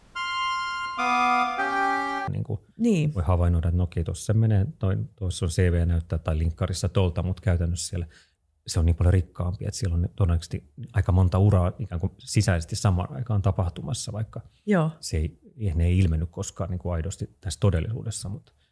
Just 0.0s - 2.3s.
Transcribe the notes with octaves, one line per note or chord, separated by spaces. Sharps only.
C6 F6
B3 F5 D6 D#6
C#4 G4 G5